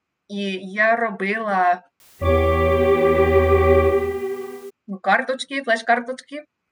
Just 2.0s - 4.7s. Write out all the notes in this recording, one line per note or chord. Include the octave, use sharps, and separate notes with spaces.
E2 B3 G4 C#5 D6